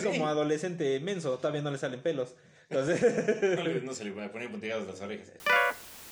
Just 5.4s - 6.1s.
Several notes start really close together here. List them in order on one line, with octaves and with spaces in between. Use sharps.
D5 B4 F5 C#5